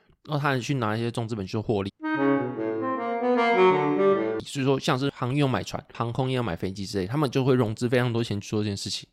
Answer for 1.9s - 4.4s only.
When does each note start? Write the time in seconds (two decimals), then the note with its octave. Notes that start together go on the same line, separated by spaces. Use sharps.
2.02 D#4
2.16 C#3
2.38 B2
2.52 A2
2.78 C4
2.97 A#3
3.20 B3
3.37 A#3
3.54 F#3
3.71 D3
3.96 G3
4.14 A2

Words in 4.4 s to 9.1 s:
所以说，像是航运要买船、航空业要买飞机之类，他们就会融资非常多钱去做这件事情。